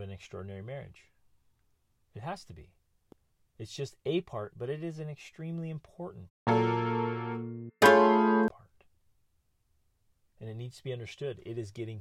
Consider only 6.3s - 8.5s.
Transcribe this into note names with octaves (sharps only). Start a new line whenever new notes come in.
A#2 F#3 A#3 A4
A3 F4 G#4 C#5 F5 B5 C6 G6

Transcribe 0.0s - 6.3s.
an extraordinary marriage. It has to be. It's just a part, but it is an extremely important